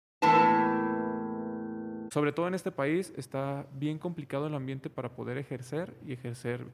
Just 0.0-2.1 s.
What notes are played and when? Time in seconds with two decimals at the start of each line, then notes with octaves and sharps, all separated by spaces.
0.22 E2 A2 A#3 B4 A5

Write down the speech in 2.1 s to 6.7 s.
sobre todo en este país está bien complicado el ambiente para poder ejercer y ejercer